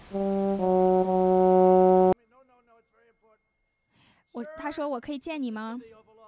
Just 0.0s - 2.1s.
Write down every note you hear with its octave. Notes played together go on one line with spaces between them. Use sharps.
G3
F#3
F#3